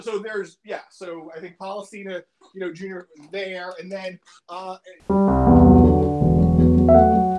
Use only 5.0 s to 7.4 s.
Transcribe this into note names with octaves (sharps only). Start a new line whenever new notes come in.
G3
C2
E2
F#3
D3
D3
E1
F#3
E2
F#3
E5
A3 F#5
F#3